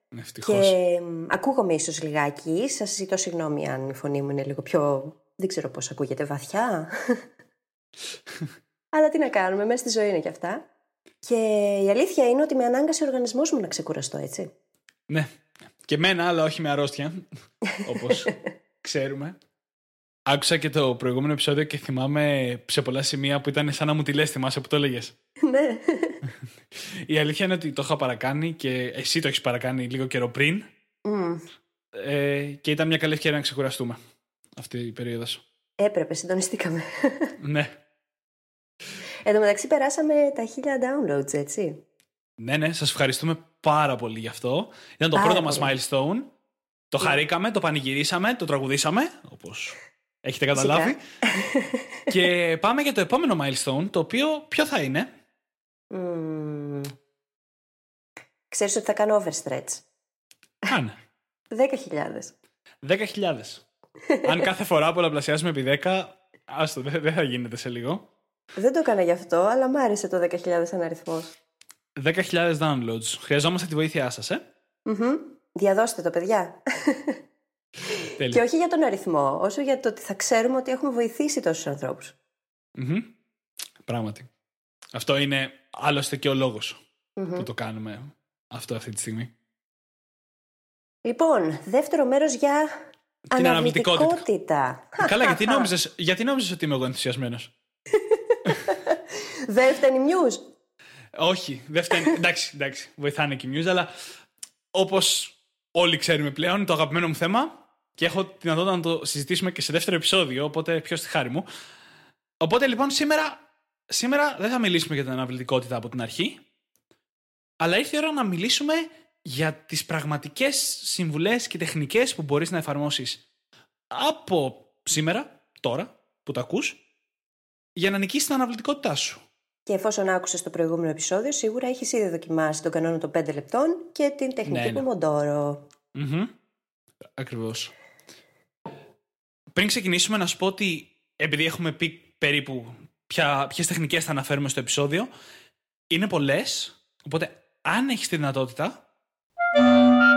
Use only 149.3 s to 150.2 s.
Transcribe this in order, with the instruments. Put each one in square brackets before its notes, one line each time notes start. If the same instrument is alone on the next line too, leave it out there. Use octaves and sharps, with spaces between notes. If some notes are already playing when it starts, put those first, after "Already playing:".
[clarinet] F5
[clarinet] B3 [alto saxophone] D5
[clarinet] F6